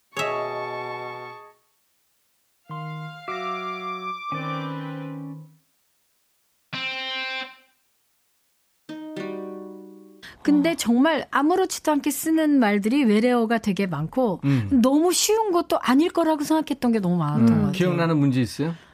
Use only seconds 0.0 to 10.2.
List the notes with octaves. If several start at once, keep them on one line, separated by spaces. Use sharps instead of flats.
B2 G#4 C#5 D#5 E5 A5 C#6
D#3 F5 C6
F#3 F#4 E5 D6 A#6
D#3 C4 C#4 B4 D5
C4
D#4
G3 F#4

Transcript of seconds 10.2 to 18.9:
근데 정말 아무렇지도 않게 쓰는 말들이 외래어가 되게 많고 음. 너무 쉬운 것도 아닐 거라고 생각했던 게 너무 많았던 것 음, 같아요. 기억나는 문제 있어요?